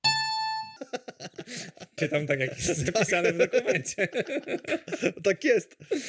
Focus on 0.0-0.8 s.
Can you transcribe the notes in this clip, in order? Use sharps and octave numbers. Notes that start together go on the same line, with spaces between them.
A5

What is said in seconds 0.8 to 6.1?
Czytam tak, jak jest zapisane w dokumencie. tak jest.